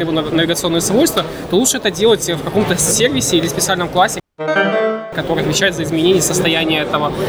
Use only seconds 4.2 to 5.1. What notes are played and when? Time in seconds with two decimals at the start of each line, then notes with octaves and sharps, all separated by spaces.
4.39 D#3
4.47 D#4
4.56 G3
4.64 E3
4.72 A3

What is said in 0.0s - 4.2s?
его нав- навигационные свойства, то лучше это делать в каком-то сервисе или специальном классе,